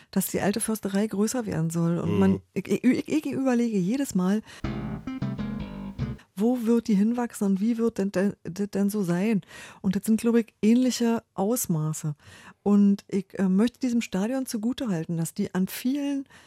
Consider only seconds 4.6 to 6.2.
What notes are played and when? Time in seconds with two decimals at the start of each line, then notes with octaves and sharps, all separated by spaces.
4.64 A1 C3 E3 G#3
5.07 C4
5.22 C3 G3 A3
5.38 F1 G#3 A#3
5.59 G1
5.98 C2 A#2 D3 G#3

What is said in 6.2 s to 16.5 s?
wo wird die hinwachsen und wie wird denn, denn, das denn so sein? Und das sind, glaube ich, ähnliche Ausmaße. Und ich äh, möchte diesem Stadion zugutehalten, dass die an vielen